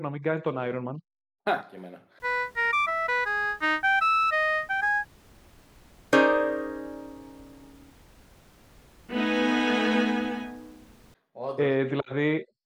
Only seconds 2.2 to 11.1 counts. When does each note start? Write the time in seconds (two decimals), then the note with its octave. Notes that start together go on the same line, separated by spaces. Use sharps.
2.24 B4
2.57 A#4
2.73 D6
2.87 E5
3.08 B4
3.26 G#4
3.62 D#4
3.84 G5
4.01 E6
4.32 D#5
4.70 G5
4.82 G#5
6.13 C#4 D#4 G#4 A#4 C5 D5
9.11 A3 B3 D#4 B4 G#5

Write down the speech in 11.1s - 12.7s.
Όντως. Ε, δηλαδή,